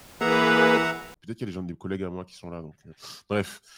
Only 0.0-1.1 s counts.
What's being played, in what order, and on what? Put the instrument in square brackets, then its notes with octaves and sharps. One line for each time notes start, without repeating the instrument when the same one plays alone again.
[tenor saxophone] E3 [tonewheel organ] A#3 G#4 [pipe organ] B4 [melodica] E5 F#5 A#5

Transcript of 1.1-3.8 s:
Peut-être qu'il y a des gens, des collègues à moi qui sont là, donc, euh, bref.